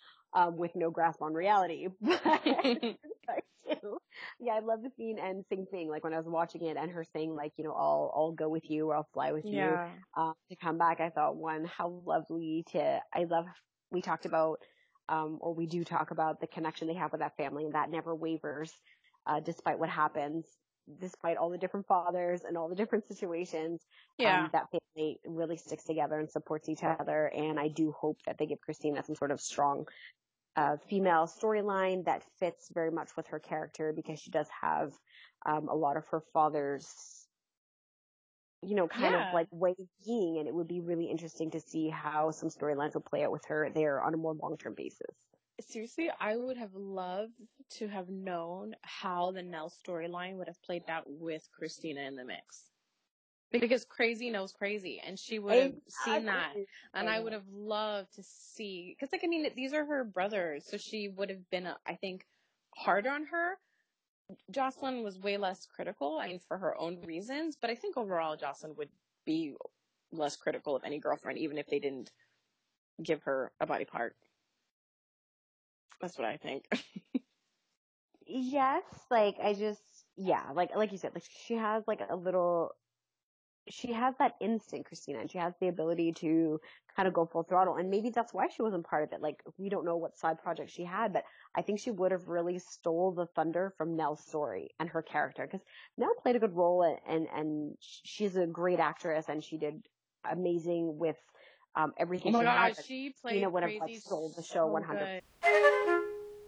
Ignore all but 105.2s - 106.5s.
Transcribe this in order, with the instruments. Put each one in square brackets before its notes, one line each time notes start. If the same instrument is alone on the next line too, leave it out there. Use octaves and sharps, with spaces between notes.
[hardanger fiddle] G#4 [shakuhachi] F5
[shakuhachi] D#5
D5
C5
F4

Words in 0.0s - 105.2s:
Um, with no grasp on reality. But I do. Yeah, I love the scene and same thing. Like when I was watching it and her saying like, you know, I'll, I'll go with you or I'll fly with you. um, to come back. I thought one, how lovely to, I love, we talked about, um, or we do talk about the connection they have with that family and that never wavers, uh, despite what happens, despite all the different fathers and all the different situations. Yeah. Um, that family really sticks together and supports each other. And I do hope that they give Kristina some sort of strong, uh, female storyline that fits very much with her character because she does have, um, a lot of her father's you know, kind Yeah. of like way of being, and it would be really interesting to see how some storylines will play out with her there on a more long term basis. Seriously, I would have loved to have known how the Nelle storyline would have played out with Kristina in the mix. Because crazy knows crazy, and she would have seen that. And I would have loved to see, because like I mean, these are her brothers, so she would have been, I think, harder on her. Josslyn was way less critical, I mean, for her own reasons, but I think overall Josslyn would be less critical of any girlfriend, even if they didn't give her a body part. That's what I think. Yes, like I just yeah, like like you said, like she has like a little she has that instinct, Kristina, and she has the ability to kind of go full throttle. And maybe that's why she wasn't part of it. Like we don't know what side project she had, but I think she would have really stole the thunder from Nelle's story and her character because Nelle played a good role and, and and she's a great actress and she did amazing with um oh everything my she had. god, but she played Kristina would have crazy like stole the show one hundred good.